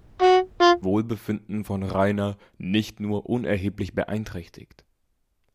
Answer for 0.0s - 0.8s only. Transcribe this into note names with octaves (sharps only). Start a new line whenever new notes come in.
F#4
F4